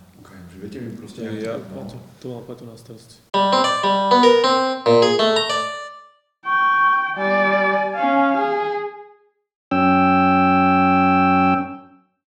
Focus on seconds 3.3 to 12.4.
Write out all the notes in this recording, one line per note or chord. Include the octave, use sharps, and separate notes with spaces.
G3
C4
D5
G3
B3
A#4
C4
A#2
G#4
A3
A#5
D5
G5 C#6
G3 D5 G#5
C#4 F5
G#4
F#2 C#4 G5 E6